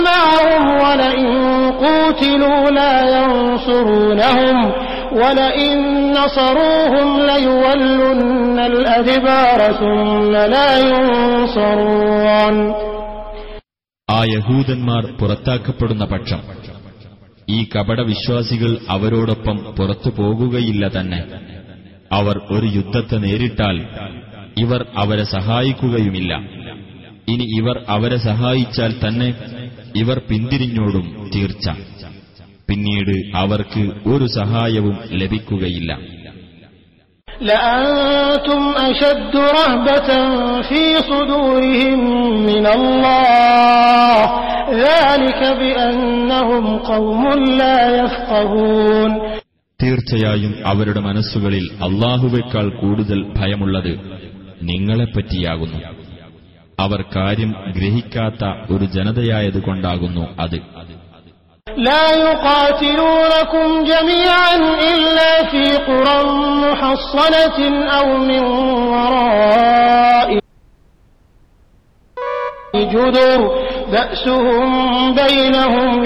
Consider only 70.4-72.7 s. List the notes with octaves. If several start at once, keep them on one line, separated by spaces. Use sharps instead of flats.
B4 C#5 D5